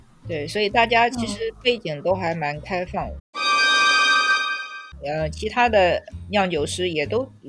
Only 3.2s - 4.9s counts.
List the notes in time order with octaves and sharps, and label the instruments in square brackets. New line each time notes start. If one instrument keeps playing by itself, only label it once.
[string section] D6 D#6 G6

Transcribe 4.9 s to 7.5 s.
呃，其他的酿酒师也都